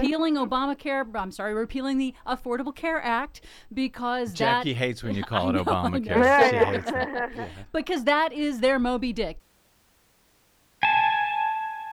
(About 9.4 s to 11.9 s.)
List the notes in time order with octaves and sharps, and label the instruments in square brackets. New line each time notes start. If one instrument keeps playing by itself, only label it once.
[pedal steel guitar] G#5 A5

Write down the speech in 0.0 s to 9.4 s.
repealing Obamacare. I'm sorry, repealing the Affordable Care Act because Jacki that, hates when you call I it know, Obamacare. know. She hates because that is their Moby Dick.